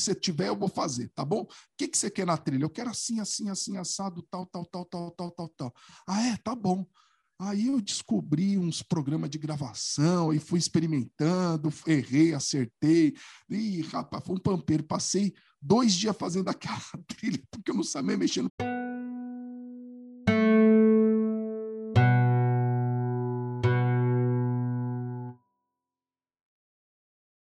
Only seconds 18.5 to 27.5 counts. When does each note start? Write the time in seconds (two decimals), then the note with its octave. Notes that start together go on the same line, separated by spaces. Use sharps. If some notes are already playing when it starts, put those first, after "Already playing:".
18.60 B3
20.27 A3
21.96 B2
23.63 B2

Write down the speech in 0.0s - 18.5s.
você tiver, eu vou fazer, tá bom? O que, que você quer na trilha? Eu quero assim, assim, assim, assado, tal, tal, tal, tal, tal, tal, tal. Ah, é? Tá bom. Aí eu descobri uns programas de gravação e fui experimentando, errei, acertei. E, rapaz, foi um pampeiro. Passei dois dias fazendo aquela trilha, porque eu não sabia mexer no